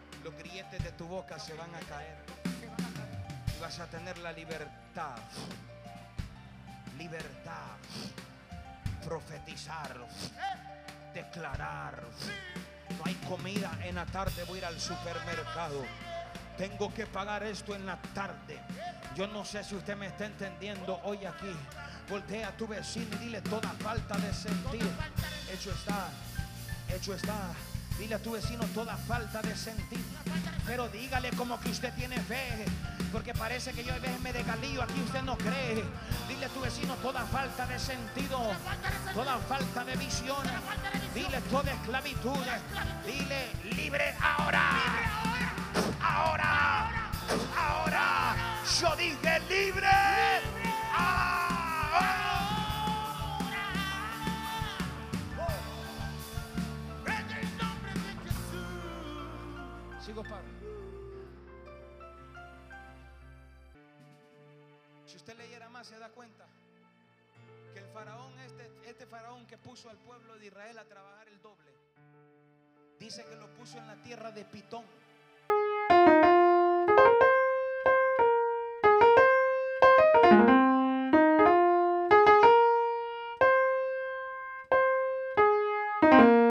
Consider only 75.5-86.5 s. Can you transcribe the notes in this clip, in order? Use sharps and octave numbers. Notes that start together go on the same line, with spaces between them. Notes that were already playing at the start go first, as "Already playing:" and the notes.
Already playing: G#4
F4
D#4
F4
G#4
C5
A#4
C5
C5
A#4
G#4
A#4
C5
C5
D#5
A#4
F4
G#3
A#3
C4
D#4
G#4
F4
G#4
G#4
A#4
C5
C5
G#4
D#4
C4
A#3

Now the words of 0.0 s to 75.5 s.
los grilletes de tu boca se van a caer se van a caer. y vas a tener la libertad. Libertad. Profetizar. Declarar. No hay comida en la tarde, voy a ir al supermercado. Tengo que pagar esto en la tarde. Yo no sé si usted me está entendiendo hoy aquí. Voltea a tu vecino y dile toda falta de sentido. Hecho está, hecho está. Dile a tu vecino toda falta de sentido. Pero dígale como que usted tiene fe. Porque parece que yo a veces me desgalillo aquí usted no cree. Dile a tu vecino toda falta de sentido. Toda falta de visión. Dile toda esclavitud. Dile libre. Ahora. Yo dije libre. Sigo Pablo. Si usted leyera más se da cuenta que el faraón, este, este faraón que puso al pueblo de Israel a trabajar el doble, dice que lo puso en la tierra de Pitón